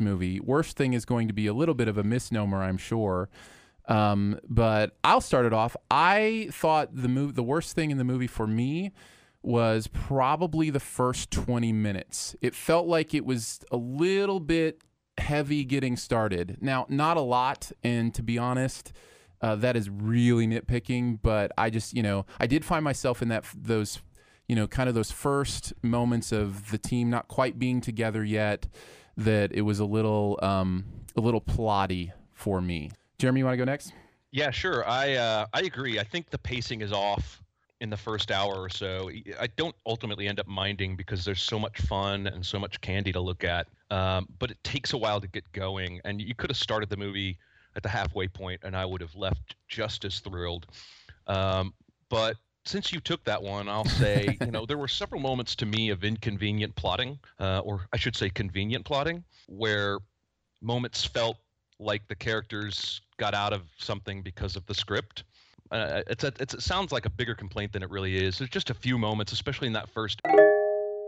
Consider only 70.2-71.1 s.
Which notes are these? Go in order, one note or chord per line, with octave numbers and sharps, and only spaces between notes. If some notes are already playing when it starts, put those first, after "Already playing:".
G#4 D#5 F5 G5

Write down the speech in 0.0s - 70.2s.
movie. Worst thing is going to be a little bit of a misnomer, I'm sure. Um, but I'll start it off. I thought the move, the worst thing in the movie for me was probably the first 20 minutes. It felt like it was a little bit heavy getting started. Now, not a lot, and to be honest, uh, that is really nitpicking. But I just, you know, I did find myself in that those, you know, kind of those first moments of the team not quite being together yet. That it was a little, um, a little plotty for me. Jeremy, you want to go next? Yeah, sure. I uh, I agree. I think the pacing is off in the first hour or so. I don't ultimately end up minding because there's so much fun and so much candy to look at. Um, but it takes a while to get going, and you could have started the movie at the halfway point, and I would have left just as thrilled. Um, but since you took that one, I'll say, you know, there were several moments to me of inconvenient plotting, uh, or I should say convenient plotting, where moments felt like the characters got out of something because of the script. Uh, it's a, it's, it sounds like a bigger complaint than it really is. There's just a few moments, especially in that first